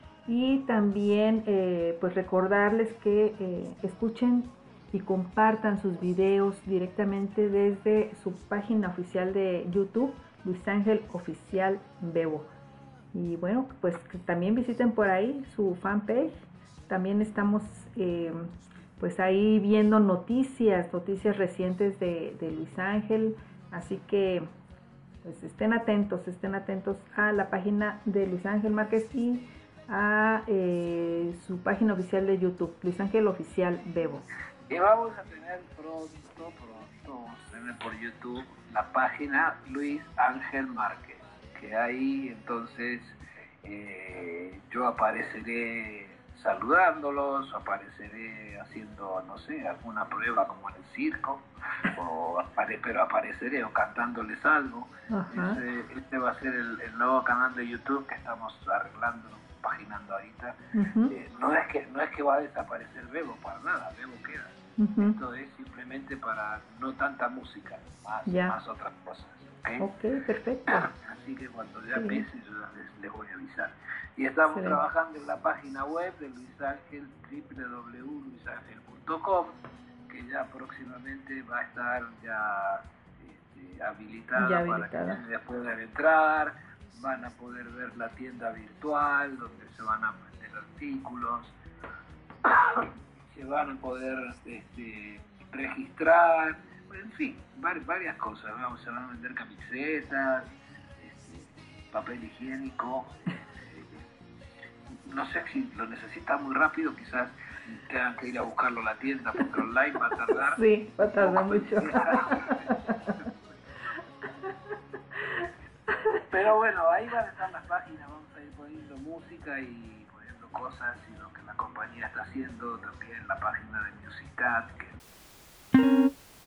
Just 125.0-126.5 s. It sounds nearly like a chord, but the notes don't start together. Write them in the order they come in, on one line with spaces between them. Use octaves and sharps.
C4 A#4 C#4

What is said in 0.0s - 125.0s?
y también eh, pues recordarles que eh, escuchen y compartan sus videos directamente desde su página oficial de YouTube, Luis Ángel Oficial Bebo. Y bueno, pues también visiten por ahí su fanpage. También estamos eh, pues ahí viendo noticias, noticias recientes de, Luis Ángel. Así que pues estén atentos, estén atentos a la página de Luis Ángel Márquez y a eh, su página oficial de YouTube, Luis Ángel Oficial Bebo. Y vamos a tener pronto, pronto, vamos a tener por YouTube la página Luis Ángel Márquez, que ahí entonces eh, yo apareceré saludándolos, apareceré haciendo, no sé, alguna prueba como en el circo, o apare- pero apareceré o cantándoles algo. Ajá. Este, va a ser el, el nuevo canal de YouTube que estamos arreglando, paginando ahorita. Eh, no es que no es que va a desaparecer Bebo para nada, Bebo queda. Esto es simplemente para no tanta música, más otras cosas. ¿Ok? Ok, perfecto. Así que cuando ya Sí. empiece yo les, les voy a avisar. Y estamos trabajando en la página web de Luis Ángel, www.luisangel.com, que ya próximamente va a estar ya este, habilitada, Ya para que ustedes puedan entrar, van a poder ver la tienda virtual donde se van a vender artículos, se van a poder este, registrar, en fin, var- varias cosas, vamos, se van a vender camisetas, este, papel higiénico, eh, no sé si lo necesitan muy rápido, quizás tengan que ir a buscarlo a la tienda porque online va a tardar. Sí, va a tardar mucho. Pero bueno, ahí van a estar las páginas, vamos a ir poniendo música y poniendo cosas y lo que la compañía está haciendo, también la página de Musicat, que es